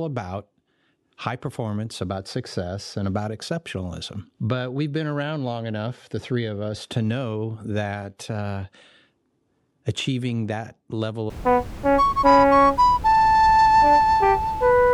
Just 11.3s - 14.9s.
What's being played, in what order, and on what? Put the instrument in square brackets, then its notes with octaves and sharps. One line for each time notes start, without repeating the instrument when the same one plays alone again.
[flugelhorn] B3
C#4
[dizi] C#6
C#6
[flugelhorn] C#4 [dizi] B5
[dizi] C#6
B5
A5
[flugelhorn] D4
G4
B4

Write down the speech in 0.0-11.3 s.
about high performance, about success, and about exceptionalism. But we've been around long enough, the three of us, to know that uh, achieving that level